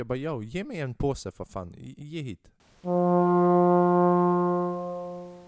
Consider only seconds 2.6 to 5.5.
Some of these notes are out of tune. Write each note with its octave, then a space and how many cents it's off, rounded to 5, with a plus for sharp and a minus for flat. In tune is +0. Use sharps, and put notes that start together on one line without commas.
F3 +20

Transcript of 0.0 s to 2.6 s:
jag bara yo, ge mig en påse för fan, ge hit.